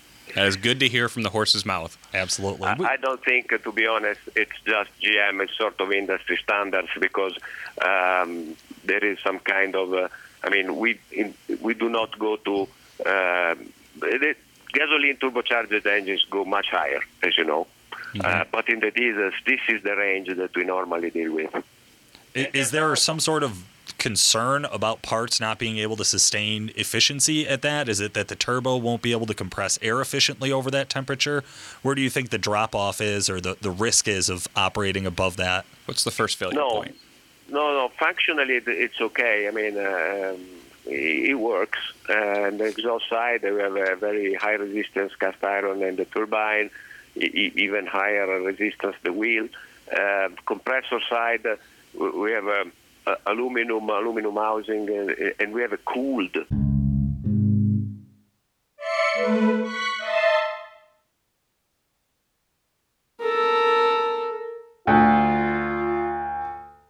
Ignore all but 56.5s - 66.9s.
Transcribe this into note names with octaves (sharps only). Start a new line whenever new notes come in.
G1 C#2
G#2 C3
D5 E5 C6 C#7
A3 B4
C#6 F#6 B6
D#5 E5 A5 C6
A4 A#4
D2 F4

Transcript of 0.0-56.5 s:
that is good to hear from the horse's mouth. Absolutely. I, I don't think, uh, to be honest, it's just GM. It's sort of industry standards because um, there is some kind of. Uh, I mean, we in, we do not go to. Uh, the gasoline turbocharged engines go much higher, as you know. Mm-hmm. Uh, but in the diesels, this is the range that we normally deal with. Is there some sort of concern about parts not being able to sustain efficiency at that? Is it that the turbo won't be able to compress air efficiently over that temperature? Where do you think the drop off is or the, the risk is of operating above that? What's the first failure no, point? No, no, functionally it's okay. I mean, uh, um, it works. And the exhaust side, we have a very high resistance cast iron and the turbine even higher resistance the wheel. Uh, compressor side, we have a, a aluminum aluminum housing, and, and we have a cooled